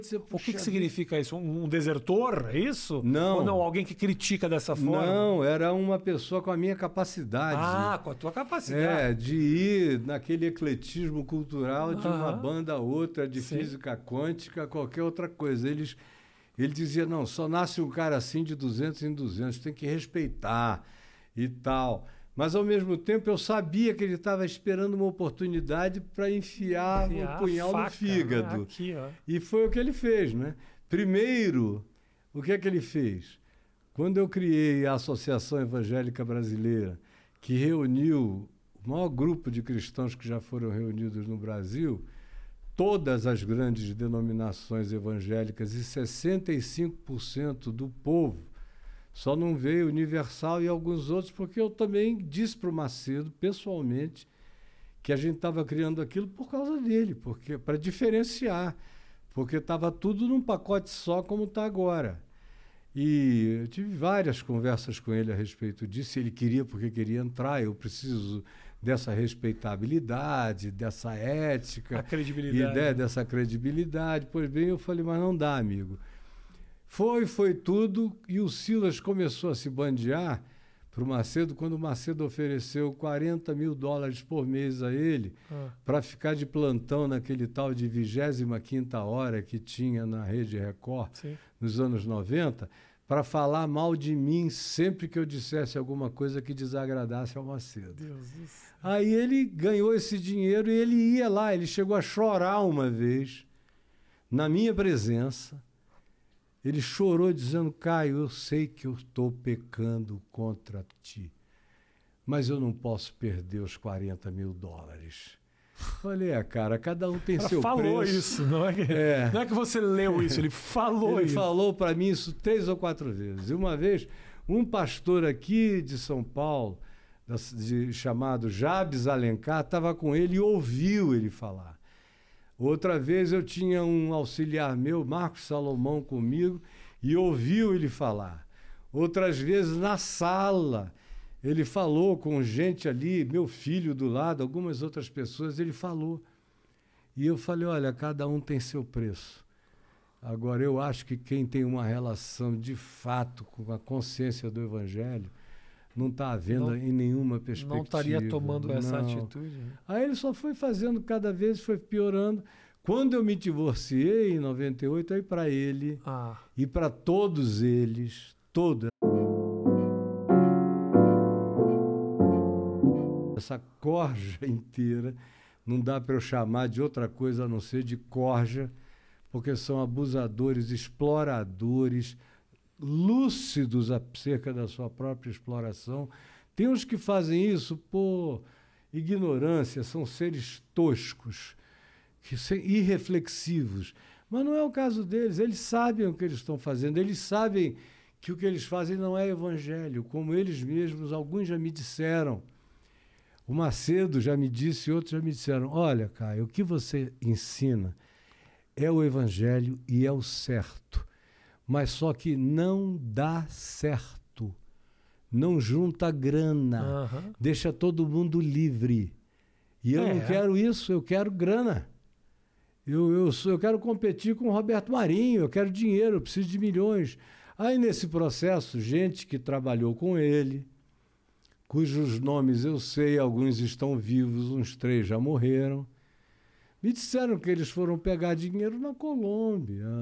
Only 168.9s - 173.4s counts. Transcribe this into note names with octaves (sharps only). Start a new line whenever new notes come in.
G#2 F3 A3 F4
G#2 F#3 B3
C#3 F#3 C#4 F4
A2 F#3 B3 D4 F4
B2 A3 F4
F#2 F3 A3 C#4 F4
D3 F3 B3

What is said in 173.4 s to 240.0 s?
essa corja inteira, não dá para eu chamar de outra coisa a não ser de corja, porque são abusadores, exploradores, lúcidos acerca da sua própria exploração. Tem uns que fazem isso por ignorância, são seres toscos, que irreflexivos. Mas não é o caso deles, eles sabem o que eles estão fazendo, eles sabem que o que eles fazem não é evangelho, como eles mesmos, alguns já me disseram. O Macedo já me disse, outros já me disseram: Olha, Caio, o que você ensina é o evangelho e é o certo, mas só que não dá certo. Não junta grana, aham. deixa todo mundo livre. E eu É. não quero isso, eu quero grana. Eu, eu, sou- eu quero competir com o Roberto Marinho, eu quero dinheiro, eu preciso de milhões. Aí nesse processo, gente que trabalhou com ele, cujos nomes eu sei, alguns estão vivos, uns três já morreram, me disseram que eles foram pegar dinheiro na Colômbia,